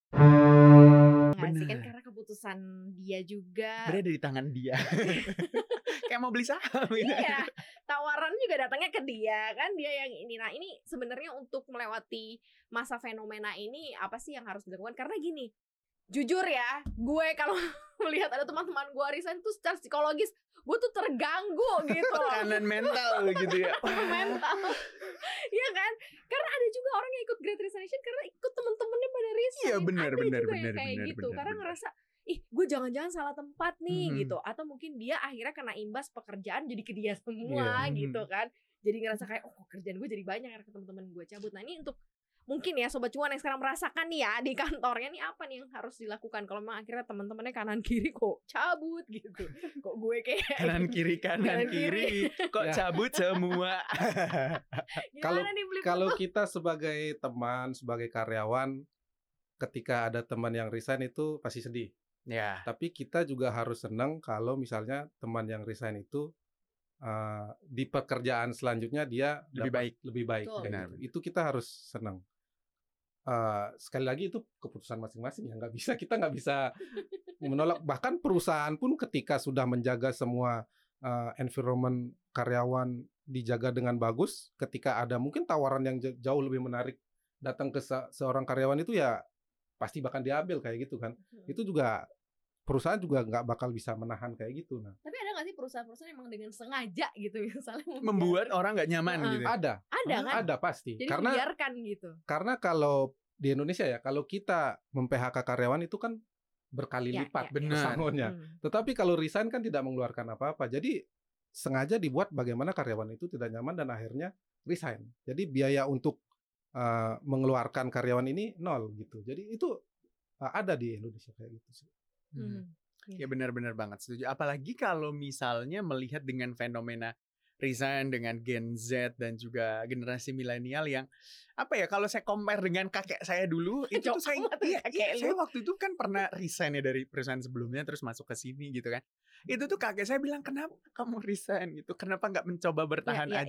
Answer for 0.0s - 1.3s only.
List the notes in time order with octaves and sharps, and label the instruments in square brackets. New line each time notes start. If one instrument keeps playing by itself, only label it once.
[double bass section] D3